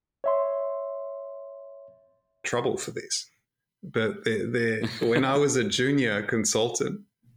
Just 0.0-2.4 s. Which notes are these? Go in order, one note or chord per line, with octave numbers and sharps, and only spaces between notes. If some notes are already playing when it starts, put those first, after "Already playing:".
C#5 E5 C6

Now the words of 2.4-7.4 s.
trouble for this. But they're, they're, when I was a junior consultant,